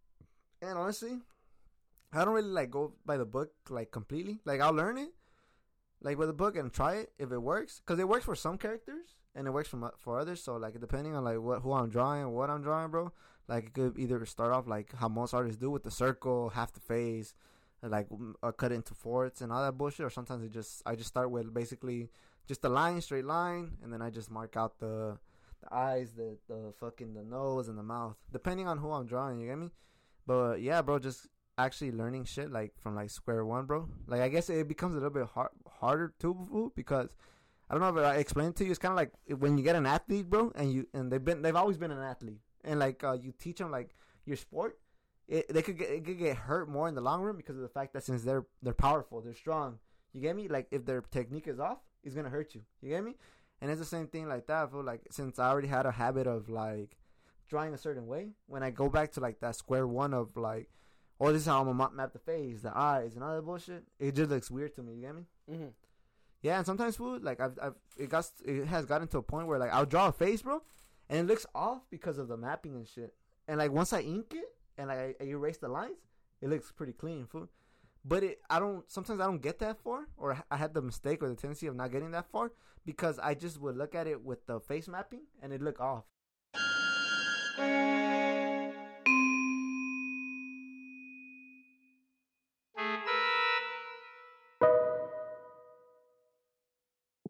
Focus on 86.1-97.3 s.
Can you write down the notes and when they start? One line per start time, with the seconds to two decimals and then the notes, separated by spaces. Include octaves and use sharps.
86.55 F6 G6 G#6
87.57 G#3 C#4 C#5
89.06 C4 D#7
92.76 A3 G#4
93.06 A#4 B4 E6
94.61 B4 D#5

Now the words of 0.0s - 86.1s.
And honestly, I don't really like go by the book like completely. Like I'll learn it, like with the book and try it if it works, because it works for some characters and it works for for others. So like depending on like what who I'm drawing what I'm drawing, bro, like it could either start off like how most artists do with the circle, half the face, like uh, cut into fourths and all that bullshit. Or sometimes it just I just start with basically just a line, straight line, and then I just mark out the the eyes, the the fucking the nose and the mouth, depending on who I'm drawing. You get me? But yeah, bro, just actually learning shit like from like square one, bro. Like I guess it becomes a little bit hard harder too because I don't know if I explained to you. It's kind of like when you get an athlete, bro, and you and they've been they've always been an athlete, and like uh, you teach them like your sport. It, they could get it could get hurt more in the long run because of the fact that since they're they're powerful, they're strong. You get me? Like if their technique is off, it's gonna hurt you. You get me? And it's the same thing like that. Fool. Like since I already had a habit of like drawing a certain way, when I go back to like that square one of like, oh, this is how I'm gonna map the face, the eyes, and all that bullshit. It just looks weird to me. You get me? mm-hmm. Yeah, and sometimes food like I've, I've it got it has gotten to a point where like I'll draw a face, bro, and it looks off because of the mapping and shit. And like once I ink it and like I, I erase the lines, it looks pretty clean, food. But it I don't sometimes I don't get that far, or I had the mistake or the tendency of not getting that far because I just would look at it with the face mapping and it look off,